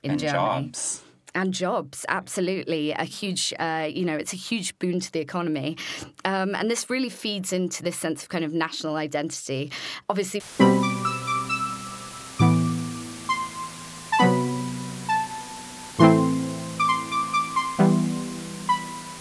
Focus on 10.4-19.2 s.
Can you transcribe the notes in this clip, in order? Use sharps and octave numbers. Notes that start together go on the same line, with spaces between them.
B2 G3 C4 B5
D6
E6
D6
E6
A2 E3 B3 D6
C6
A5
C3 F#3 B3 B5
A5
A2 E3 A3 C4 C6
D6
C6
D6
D6
C6
E3 G3 B3
B5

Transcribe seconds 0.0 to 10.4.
in and Germany. Jobs and jobs absolutely. A huge uh, you know it's a huge boon to the economy. Um, and this really feeds into this sense of kind of national identity. Obviously